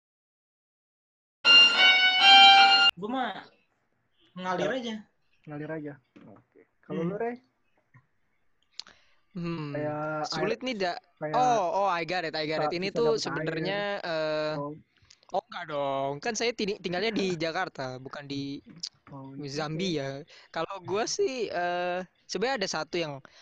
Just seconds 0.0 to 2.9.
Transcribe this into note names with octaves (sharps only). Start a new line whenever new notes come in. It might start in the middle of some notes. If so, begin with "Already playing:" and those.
F6
F#5
G5 F6
F6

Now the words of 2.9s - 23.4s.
Gue mah ngalir aja. ngalir aja. Oke. Kalau Hmm. lu Rey, Hmm. kayak Sulit nih dak. kayak Oh, oh, I got it, I got it. Ini tuh air. sebenarnya eh, oh, oh enggak dong. Kan saya tinggalnya di Jakarta, bukan di oh, Zambia. Kalau gue sih eh sebenarnya ada satu yang